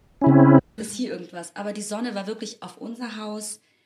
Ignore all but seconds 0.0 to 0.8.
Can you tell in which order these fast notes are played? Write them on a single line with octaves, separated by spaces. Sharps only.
C#4 E4 C#3 C4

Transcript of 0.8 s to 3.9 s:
Ist hier irgendwas? Aber die Sonne war wirklich auf unser Haus,